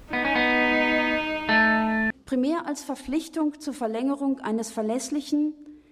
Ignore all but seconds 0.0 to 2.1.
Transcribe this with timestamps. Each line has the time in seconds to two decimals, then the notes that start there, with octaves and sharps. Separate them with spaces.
0.13 B3 D#4
0.25 C#4
0.35 B3
1.49 A3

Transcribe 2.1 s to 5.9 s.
primär als Verpflichtung zur Verlängerung eines verlässlichen,